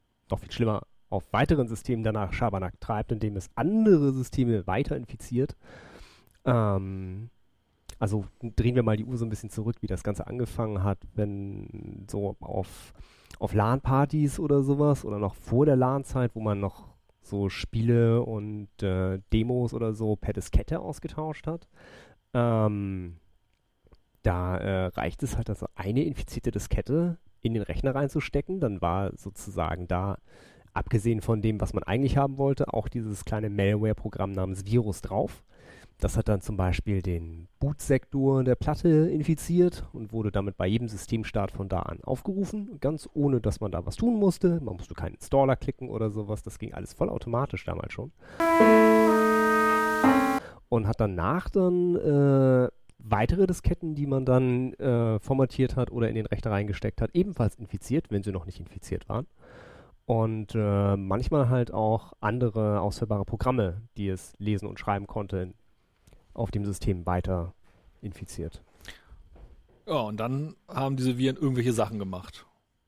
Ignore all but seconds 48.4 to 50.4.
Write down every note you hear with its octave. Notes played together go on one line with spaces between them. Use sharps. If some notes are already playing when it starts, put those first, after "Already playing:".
Already playing: E4
A3
D#4
C4 C#4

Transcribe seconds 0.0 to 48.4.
noch viel schlimmer auf weiteren Systemen danach Schabernack treibt, indem es andere Systeme weiter infiziert, ähm, also drehen wir mal die Uhr so ein bisschen zurück, wie das Ganze angefangen hat, wenn so auf, auf LAN-Partys oder sowas oder noch vor der LAN-Zeit, wo man noch so Spiele und äh, Demos oder so per Diskette ausgetauscht hat. Ähm, da äh, reicht es halt, also eine infizierte Diskette in den Rechner reinzustecken. Dann war sozusagen da, abgesehen von dem, was man eigentlich haben wollte, auch dieses kleine Malware-Programm namens Virus drauf. Das hat dann zum Beispiel den Bootsektor der Platte infiziert und wurde damit bei jedem Systemstart von da an aufgerufen, ganz ohne, dass man da was tun musste. Man musste keinen Installer klicken oder sowas, das ging alles vollautomatisch damals schon.